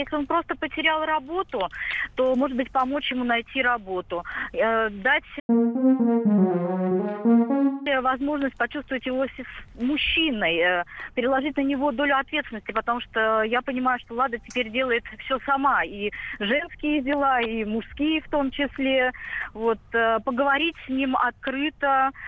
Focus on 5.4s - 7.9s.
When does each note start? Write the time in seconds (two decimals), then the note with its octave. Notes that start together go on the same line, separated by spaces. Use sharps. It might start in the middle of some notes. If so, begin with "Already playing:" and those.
5.49 A#3
5.75 C4
5.99 A#3
6.25 G#3
6.38 F#3
6.51 F3
6.64 F#3
6.91 F#3
6.99 G#3
7.25 A#3
7.50 C#4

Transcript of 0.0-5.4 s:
Если он просто потерял работу, то, может быть, помочь ему найти работу, э, дать